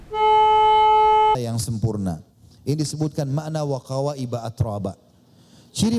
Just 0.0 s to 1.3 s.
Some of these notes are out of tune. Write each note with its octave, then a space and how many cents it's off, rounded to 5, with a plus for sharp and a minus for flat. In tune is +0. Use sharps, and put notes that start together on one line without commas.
A4 -35